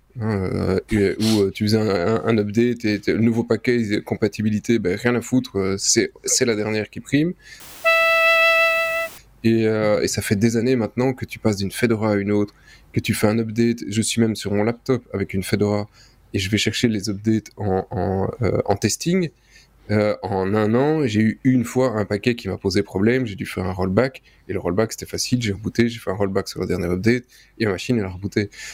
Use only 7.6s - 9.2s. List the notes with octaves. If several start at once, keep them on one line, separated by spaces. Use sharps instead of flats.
E5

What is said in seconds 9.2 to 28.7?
Et, euh, ça fait des années maintenant que tu passes d'une Fedora à une autre, que tu fais un update. Je suis même sur mon laptop avec une Fedora et je vais chercher les updates euh, en testing. Euh, en un an, j'ai eu une fois un paquet qui m'a posé problème, j'ai dû faire un rollback, et le rollback c'était facile, j'ai rebooté, j'ai fait un rollback sur le dernier update, et ma machine elle a rebooté.